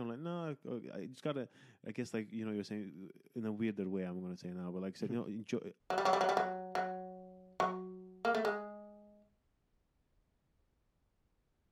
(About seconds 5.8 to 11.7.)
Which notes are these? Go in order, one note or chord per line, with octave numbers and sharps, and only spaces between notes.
F#3
G3
F#3
G3
F#3
G3
F#3
F#3
F#3
A#3
A3
G#3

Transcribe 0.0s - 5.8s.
I'm like, no, I just gotta. I guess like you know, you're saying in a weirder way. I'm gonna say now, but like said, you know, enjoy,